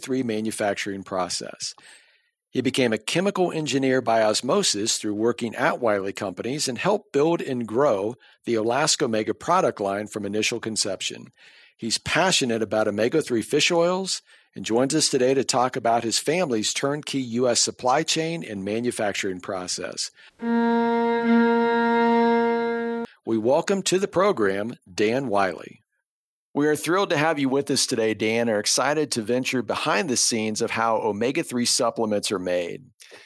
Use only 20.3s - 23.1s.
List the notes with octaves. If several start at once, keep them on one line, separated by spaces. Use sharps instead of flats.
A#3
A#3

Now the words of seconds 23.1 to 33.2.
We welcome to the program Dan Wiley. We are thrilled to have you with us today, Dan, are excited to venture behind the scenes of how omega 3 supplements are made.